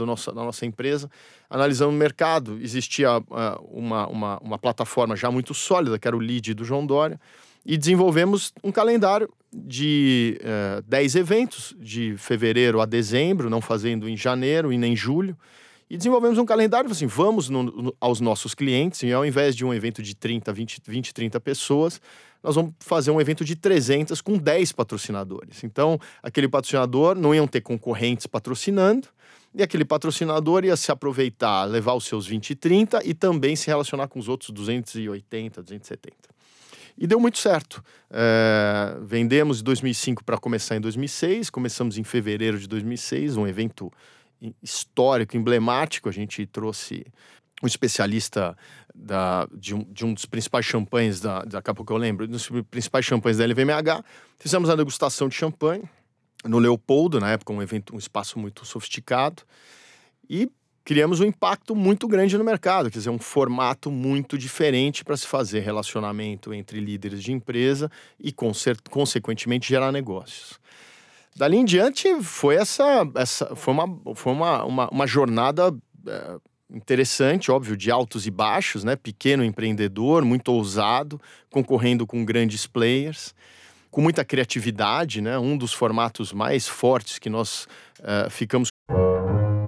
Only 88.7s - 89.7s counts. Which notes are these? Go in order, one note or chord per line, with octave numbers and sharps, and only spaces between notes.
F#2
G#2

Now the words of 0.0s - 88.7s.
nosso, da nossa empresa. Analisamos o mercado, existia uh, uma, uma, uma, plataforma já muito sólida, que era o lead do João Dória, e desenvolvemos um calendário de uh, eh, 10 eventos, de fevereiro a dezembro, não fazendo em janeiro e nem julho. E desenvolvemos um calendário assim: vamos no, no, aos nossos clientes, e ao invés de um evento de 30, 20, 20, 30 pessoas, nós vamos fazer um evento de 300 com 10 patrocinadores. Então, aquele patrocinador não iam ter concorrentes patrocinando, E aquele patrocinador ia se aproveitar, levar os seus 20 e 30 e também se relacionar com os outros 280, 270. E deu muito certo. É, vendemos em 2005 para começar em 2006, começamos em fevereiro de 2006, um evento histórico, emblemático. A gente trouxe um especialista da, de, um, de um dos principais champanhes da, daqui a pouco eu lembro, dos principais champanhes da LVMH. Fizemos a degustação de champanhe no Leopoldo, na época um evento, um espaço muito sofisticado. E criamos um impacto muito grande no mercado, quer dizer, um formato muito diferente para se fazer relacionamento entre líderes de empresa e, consequentemente, gerar negócios. Dali em diante foi essa, essa foi uma, foi uma, uma, uma jornada é, interessante, óbvio, de altos e baixos, né? Pequeno empreendedor, muito ousado, concorrendo com grandes players com muita criatividade, né? Um dos formatos mais fortes que nós uh, ficamos